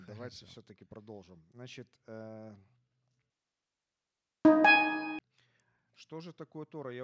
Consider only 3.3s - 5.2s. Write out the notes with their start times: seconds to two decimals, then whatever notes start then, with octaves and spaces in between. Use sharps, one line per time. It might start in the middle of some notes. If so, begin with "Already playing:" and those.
4.45 D#4
4.64 G#5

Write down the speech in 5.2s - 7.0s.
что же такое Тора? Я